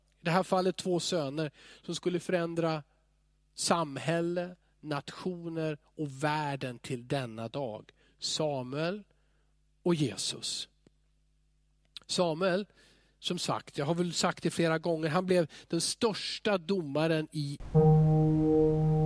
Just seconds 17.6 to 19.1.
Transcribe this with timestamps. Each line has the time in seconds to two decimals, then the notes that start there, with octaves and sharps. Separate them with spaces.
17.74 D#3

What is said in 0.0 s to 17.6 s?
i det här fallet två söner, som skulle förändra samhälle, nationer och världen till denna dag. Samuel och Jesus. Samuel som sagt, jag har väl sagt det flera gånger, han blev den största domaren i